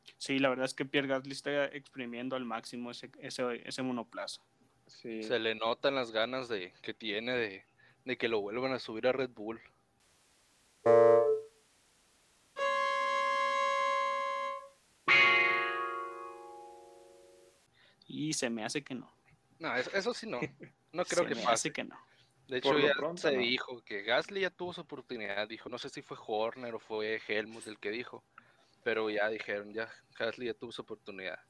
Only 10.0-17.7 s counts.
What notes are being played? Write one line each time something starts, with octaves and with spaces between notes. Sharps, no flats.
A#2 A4
C#5 C6
F4 F#4 G#4 A#4 C#5 F5